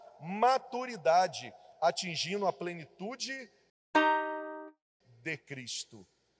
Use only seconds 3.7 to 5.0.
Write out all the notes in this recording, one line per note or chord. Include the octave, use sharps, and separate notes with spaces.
D#4 G4 D#5 A#5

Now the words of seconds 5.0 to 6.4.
de Cristo.